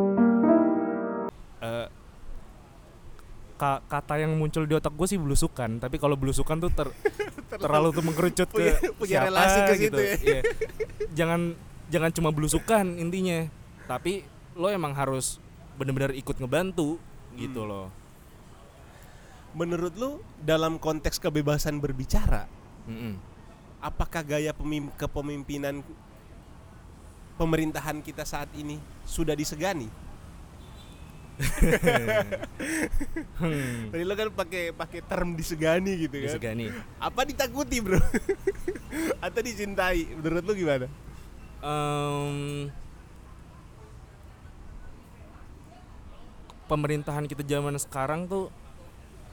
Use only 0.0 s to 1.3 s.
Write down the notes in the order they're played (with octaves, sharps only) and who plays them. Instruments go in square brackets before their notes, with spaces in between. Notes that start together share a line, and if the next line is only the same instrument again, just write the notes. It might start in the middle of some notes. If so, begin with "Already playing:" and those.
Already playing: [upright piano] G3
A#3
D#4
E4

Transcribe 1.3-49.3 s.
eh, ka- kata yang muncul di otak gue sih belusukan tapi kalau belusukan tuh ter- terlalu tuh mengkerucut ke Punya- siapa relasi ke gitu situ ya. Iya. jangan jangan cuma belusukan intinya tapi lo emang harus bener-bener ikut ngebantu gitu Hmm. loh menurut lu dalam konteks kebebasan berbicara Mm-mm. apakah gaya pemim- kepemimpinan pemerintahan kita saat ini sudah disegani? Hmm, Tadi lo kan pakai pakai term disegani gitu kan. disegani. Apa ditakuti, Bro? Atau dicintai? Menurut lu gimana? Em, pemerintahan kita zaman sekarang tuh